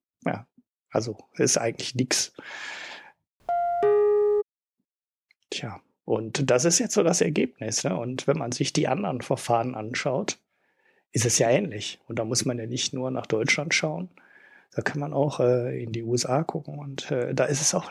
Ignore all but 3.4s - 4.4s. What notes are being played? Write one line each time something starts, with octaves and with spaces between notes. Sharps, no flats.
F5
G#4